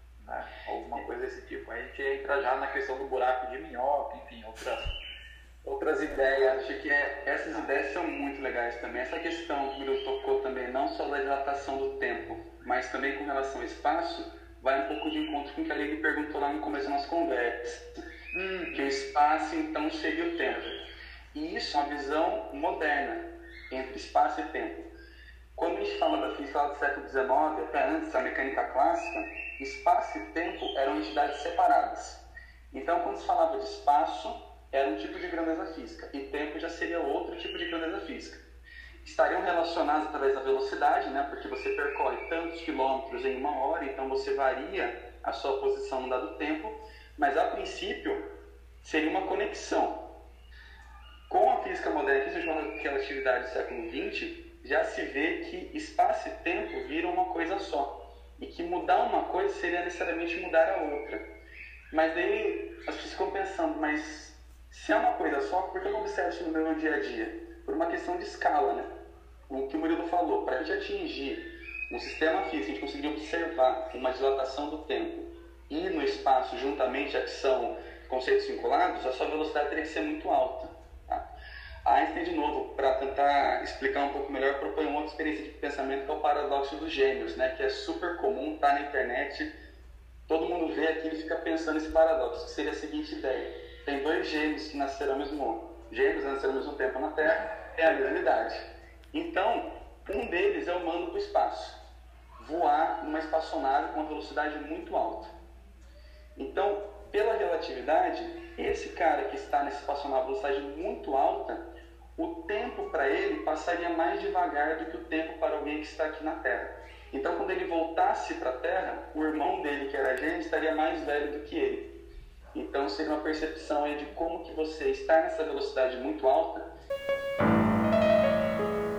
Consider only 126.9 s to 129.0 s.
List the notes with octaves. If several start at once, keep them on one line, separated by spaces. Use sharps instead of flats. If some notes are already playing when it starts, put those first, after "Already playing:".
Already playing: C#5
C#5
A1 G2 E3 A3 D5
D#5
E5
D#5
E5
D#5
C#5
D5
G#4